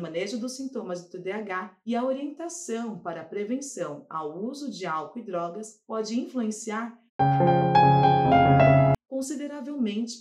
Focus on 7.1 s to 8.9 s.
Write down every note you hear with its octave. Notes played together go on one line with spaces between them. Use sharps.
C#3 G5
F3
G5
F3
G#5
C#3
C#3 G5
F1
F5
C#3
E5
C#3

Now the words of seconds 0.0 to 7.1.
manejo dos sintomas do TDAH e a orientação para a prevenção ao uso de álcool e drogas, pode influenciar